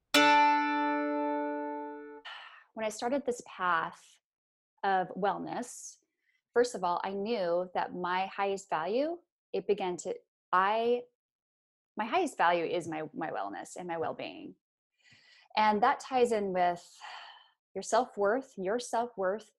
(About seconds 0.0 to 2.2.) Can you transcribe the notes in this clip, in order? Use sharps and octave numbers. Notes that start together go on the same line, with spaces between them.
D4 A4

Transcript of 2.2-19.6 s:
when i started this path of wellness first of all i knew that my highest value it began to i my highest value is my my wellness and my well-being and that ties in with your self worth, your self worth